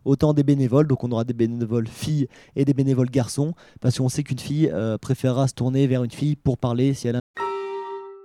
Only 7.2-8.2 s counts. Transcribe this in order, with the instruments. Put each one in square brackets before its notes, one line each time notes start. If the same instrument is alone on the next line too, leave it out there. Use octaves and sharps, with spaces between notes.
[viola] G4 [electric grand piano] A#5 E6 A#6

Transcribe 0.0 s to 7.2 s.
Autant des bénévoles, donc on aura des bénévoles filles et des bénévoles garçons, parce qu'on sait qu'une fille euh, préférera se tourner vers une fille pour parler si elle a